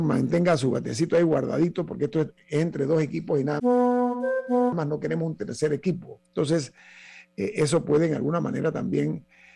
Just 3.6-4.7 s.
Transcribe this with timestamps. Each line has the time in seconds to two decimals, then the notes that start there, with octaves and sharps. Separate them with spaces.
3.61 B3
4.21 C5
4.48 B3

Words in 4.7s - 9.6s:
más no queremos un tercer equipo. Entonces, eh, eso puede en alguna manera también